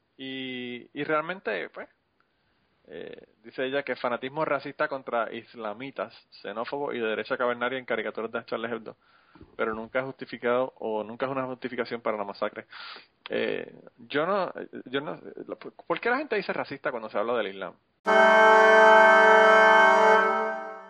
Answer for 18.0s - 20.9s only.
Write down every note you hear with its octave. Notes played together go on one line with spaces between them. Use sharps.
G3 A3 D#4 A4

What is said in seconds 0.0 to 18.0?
y, y realmente, pues, eh, dice ella que fanatismo racista contra islamitas, xenófobo y de derecha cavernaria en caricaturas de Charles Hebdo, pero nunca es justificado o nunca es una justificación para la masacre. Eh, yo no, yo no, ¿por qué la gente dice racista cuando se habla del Islam?